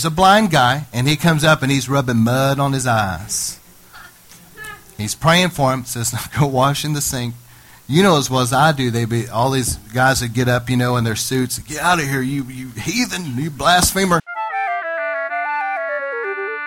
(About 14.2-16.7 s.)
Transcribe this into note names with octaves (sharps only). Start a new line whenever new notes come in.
F5
E5 A5
A4 G5
G4 F5
E4 E5
D4
C#4
D4 F5
A5
G5
C#4 E5
D5
C#5
A#4
D4 G4
G4
A4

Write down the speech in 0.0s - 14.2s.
a blind guy, and he comes up and he's rubbing mud on his eyes. He's praying for him, says, Go wash in the sink. You know as well as I do, they be all these guys that get up, you know, in their suits, get out of here, you you heathen, you blasphemer.